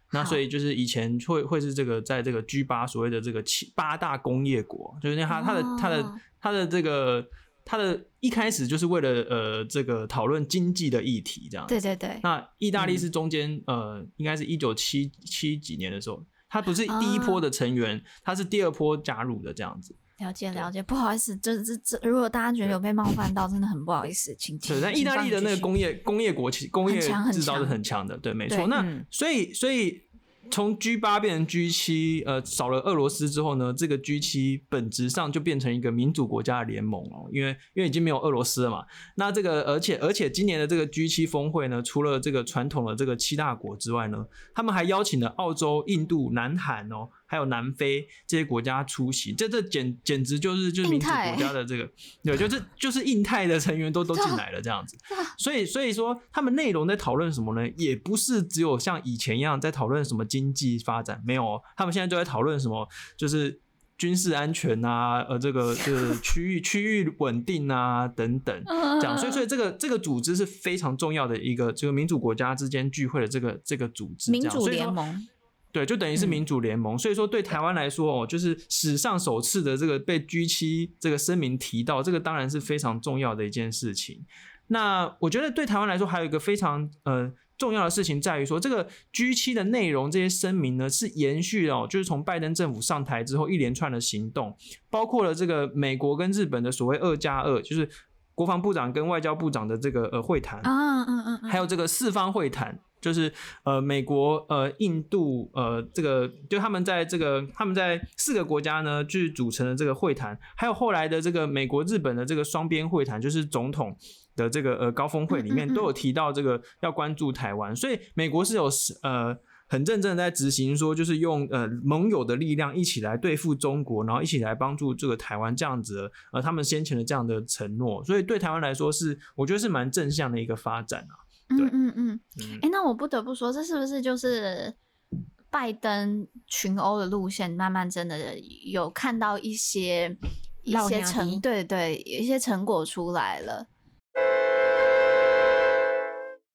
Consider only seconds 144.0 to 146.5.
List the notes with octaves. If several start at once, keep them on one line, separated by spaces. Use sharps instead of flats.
C#4 E4 A4 B4 C5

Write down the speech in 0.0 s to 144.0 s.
那所以就是以前会会是这个在这个 G 八所谓的这个七八大工业国，就是它它的它的它的这个 它的一开始就是为了呃这个讨论经济的议题这样。对对对。那意大利是中间、嗯、呃应该是一九七七几年的时候，它不是第一波的成员，啊、它是第二波加入的这样子。了解了解，不好意思，这这这，如果大家觉得有被冒犯到，真的很不好意思，请请。对，但意大利的那个工业工业国企工业制造是很强的，对，没错。那、嗯、所以所以。从 G 八变成 G 七，呃，少了俄罗斯之后呢，这个 G 七本质上就变成一个民主国家的联盟哦，因为因为已经没有俄罗斯了嘛。那这个，而且而且今年的这个 G 七峰会呢，除了这个传统的这个七大国之外呢，他们还邀请了澳洲、印度、南韩哦。还有南非这些国家出席，这这简简直就是就是民主国家的这个，对，就是就是印太的成员都 都进来了这样子，所以所以说他们内容在讨论什么呢？也不是只有像以前一样在讨论什么经济发展，没有，他们现在就在讨论什么，就是军事安全啊，呃，这个 就是区域区域稳定啊等等，这样，所以所以这个这个组织是非常重要的一个这个民主国家之间聚会的这个这个组织，民主联盟。对，就等于是民主联盟，嗯、所以说对台湾来说哦，就是史上首次的这个被 G 七这个声明提到，这个当然是非常重要的一件事情。那我觉得对台湾来说，还有一个非常呃重要的事情在于说，这个 G 七的内容这些声明呢，是延续哦，就是从拜登政府上台之后一连串的行动，包括了这个美国跟日本的所谓二加二，就是国防部长跟外交部长的这个呃会谈。啊，嗯嗯嗯，还有这个四方会谈。就是呃，美国呃，印度呃，这个就他们在这个他们在四个国家呢，去组成的这个会谈，还有后来的这个美国日本的这个双边会谈，就是总统的这个呃高峰会里面都有提到这个要关注台湾，所以美国是有呃很认真的在执行，说就是用呃盟友的力量一起来对付中国，然后一起来帮助这个台湾这样子的呃他们先前的这样的承诺，所以对台湾来说是我觉得是蛮正向的一个发展啊。嗯嗯嗯，哎、欸，那我不得不说，这是不是就是拜登群殴的路线，慢慢真的有看到一些一些成对对，有一些成果出来了？